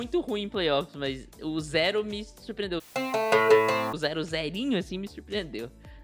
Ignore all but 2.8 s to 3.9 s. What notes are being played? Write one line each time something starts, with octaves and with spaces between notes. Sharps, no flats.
C4
A3
A2
A2
C4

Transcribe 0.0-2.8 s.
muito ruim em playoffs, mas o zero me surpreendeu.